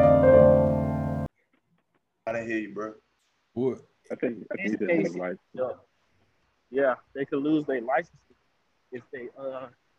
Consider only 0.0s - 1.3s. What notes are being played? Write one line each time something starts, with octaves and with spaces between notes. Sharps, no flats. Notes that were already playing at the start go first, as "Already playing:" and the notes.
Already playing: F2 D3 A3 C4 D5 D#5 F5
C5
F2 D3 A3 C4 D5